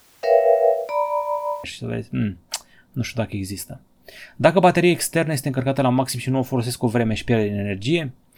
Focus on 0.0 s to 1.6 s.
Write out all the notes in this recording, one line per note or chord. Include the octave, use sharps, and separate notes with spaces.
A#4 B4 C#5 E5 F5 G5
D5 A#5 B5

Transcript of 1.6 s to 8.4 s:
și să vezi, mm, nu știu dacă există. Dacă bateria externă este încărcată la maxim și nu o folosesc o vreme și pierde din energie,